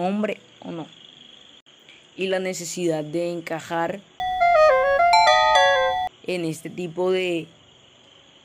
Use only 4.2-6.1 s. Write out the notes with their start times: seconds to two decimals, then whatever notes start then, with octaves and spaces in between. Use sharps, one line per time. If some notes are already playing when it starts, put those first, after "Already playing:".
Already playing: F#5
4.41 F5
4.55 D#5
4.70 C5
4.84 C#5
4.99 F5
5.13 A5
5.26 D#5 F#5
5.55 C#5 F#5
5.75 C5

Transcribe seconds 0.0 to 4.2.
hombre o no y la necesidad de encajar